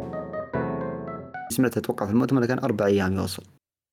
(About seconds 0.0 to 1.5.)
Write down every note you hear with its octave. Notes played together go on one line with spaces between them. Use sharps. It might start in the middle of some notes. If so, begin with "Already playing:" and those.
Already playing: E2 C3 F#3 A3
D#5
D#5
E2 C3 F#3 A3 B4
C5
E5
F#5